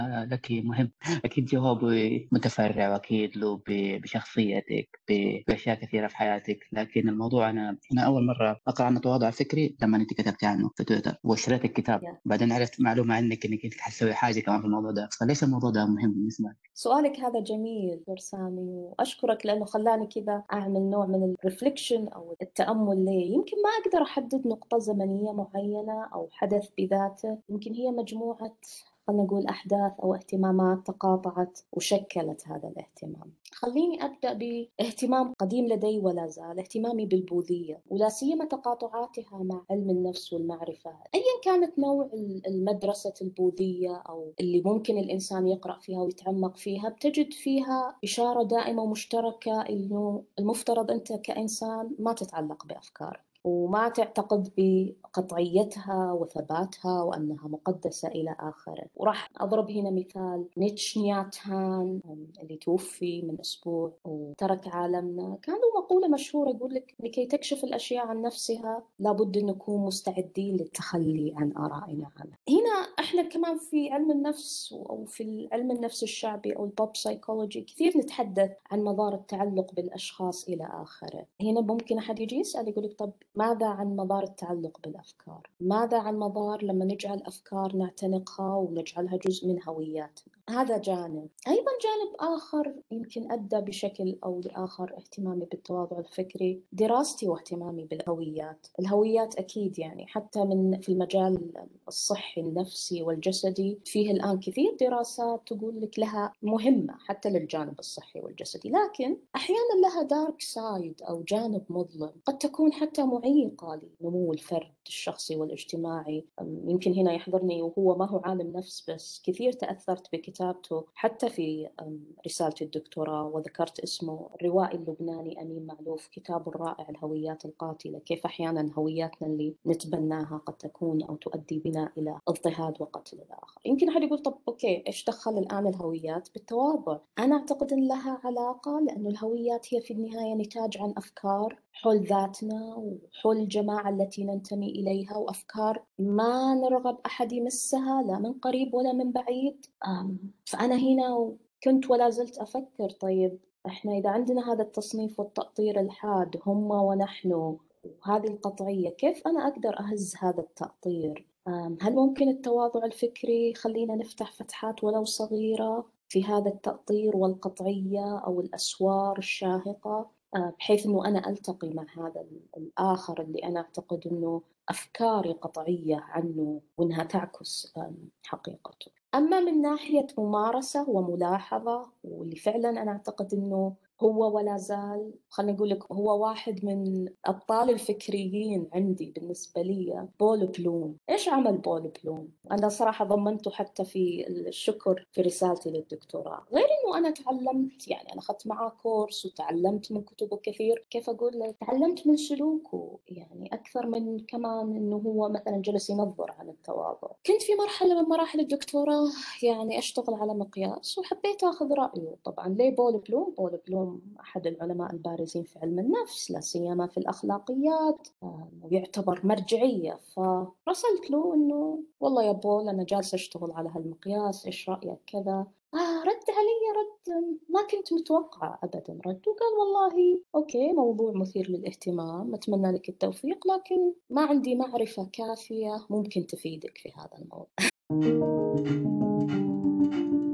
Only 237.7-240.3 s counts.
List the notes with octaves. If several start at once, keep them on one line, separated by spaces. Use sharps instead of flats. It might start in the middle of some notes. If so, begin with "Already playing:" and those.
D#3
A#3
D#4
G#4
D3
D3
G#3
G#3
D3
G3
D4
D4
D4
F4
D4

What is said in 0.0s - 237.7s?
لك مهم؟ أكيد جوابه متفرع وأكيد له بشخصيتك بأشياء كثيرة في حياتك. لكن الموضوع أنا أنا أول مرة أقرأ عن التواضع الفكري لما أنت كتبت عنه في تويتر وشريت الكتاب. بعدين عرفت معلومة عنك إنك أنت حتسوي حاجة كمان في الموضوع ده. فليش الموضوع ده مهم بالنسبة لك؟ سؤالك هذا جميل دكتور سامي وأشكرك لأنه خلاني كذا أعمل نوع من الرفليكشن أو التأمل ليه. يمكن ما أقدر أحدد نقطة زمنية معينة أو حدث بذاته. يمكن هي مجموعة خلينا نقول أحداث أو اهتمامات تقاطعت وشكلت هذا الاهتمام. خليني أبدأ باهتمام قديم لدي ولا زال اهتمامي بالبوذية ولا سيما تقاطعاتها مع علم النفس والمعرفة. أيا كانت نوع المدرسة البوذية أو اللي ممكن الإنسان يقرأ فيها ويتعمق فيها بتجد فيها إشارة دائمة ومشتركة إنه المفترض أنت كإنسان ما تتعلق بأفكارك. وما تعتقد بقطعيتها وثباتها وأنها مقدسة إلى آخره. وراح أضرب هنا مثال نيتش نياتان اللي توفي من أسبوع وترك عالمنا. كان له مقولة مشهورة يقول لك لكي تكشف الأشياء عن نفسها لابد أن نكون مستعدين للتخلي عن آرائنا عنها هنا إحنا كمان في علم النفس أو في علم النفس الشعبي أو ال pop psychology كثير نتحدث عن مضار التعلق بالأشخاص إلى آخره. هنا ممكن أحد يجي يسأل يقول لك طب ماذا عن مضار التعلق بالأفكار؟ ماذا عن مضار لما نجعل أفكار نعتنقها ونجعلها جزء من هوياتنا؟ هذا جانب، أيضا جانب آخر يمكن أدى بشكل أو لآخر اهتمامي بالتواضع الفكري، دراستي واهتمامي بالهويات، الهويات أكيد يعني حتى من في المجال الصحي النفسي والجسدي فيه الآن كثير دراسات تقول لك لها مهمة حتى للجانب الصحي والجسدي، لكن أحيانا لها dark side أو جانب مظلم، قد تكون حتى معيقة لنمو الفرد الشخصي والاجتماعي. يمكن هنا يحضرني وهو ما هو عالم نفس بس كثير تأثرت بكتابته حتى في رسالة الدكتوراه وذكرت اسمه الروائي اللبناني أمين معلوف كتابه الرائع الهويات القاتلة كيف أحيانا هوياتنا اللي نتبناها قد تكون أو تؤدي بنا إلى اضطهاد وقتل الآخر. يمكن أحد يقول طب okay إيش دخل الآن الهويات بالتواضع أنا أعتقد أن لها علاقة لأن الهويات هي في النهاية نتاج عن أفكار حول ذاتنا وحول الجماعة التي ننتمي إليها وأفكار ما نرغب أحد يمسها لا من قريب ولا من بعيد. فأنا هنا كنت ولا زلت أفكر طيب إحنا إذا عندنا هذا التصنيف والتأطير الحاد هم ونحن وهذه القطعية كيف أنا أقدر أهز هذا التأطير؟ هل ممكن التواضع الفكري يخلينا نفتح فتحات ولو صغيرة في هذا التأطير والقطعية أو الأسوار الشاهقة؟ بحيث إنه أنا ألتقي مع هذا الآخر اللي أنا أعتقد إنه أفكاري قطعية عنه وإنها تعكس حقيقته. أما من ناحية ممارسة وملاحظة واللي فعلا أنا أعتقد إنه هو ولا زال خليني أقول لك هو واحد من أبطال الفكريين عندي بالنسبة لي بول بلوم إيش عمل بول بلوم؟ أنا صراحة ضمنته حتى في الشكر في رسالتي للدكتوراه غير أنا تعلمت يعني أنا أخذت معاه كورس وتعلمت من كتبه كثير. كيف أقول لك تعلمت من سلوكه يعني أكثر من كمان أنه هو مثلا جلس ينظر عن التواضع. كنت في مرحلة من مراحل الدكتوراه يعني أشتغل على مقياس وحبيت أخذ رأيه. طبعا ليه بول بلوم؟ بول بلوم أحد العلماء البارزين في علم النفس لا سيما في الأخلاقيات ويعتبر مرجعية. فرسلت له إنه والله يا بول أنا جالسة أشتغل على هالمقياس إيش رأيك؟ كذا. آه رد علي رد. ما كنت متوقعة أبدا. رد وقال والله okay موضوع مثير للاهتمام. أتمنى لك التوفيق لكن ما عندي معرفة كافية ممكن تفيدك في هذا الموضوع.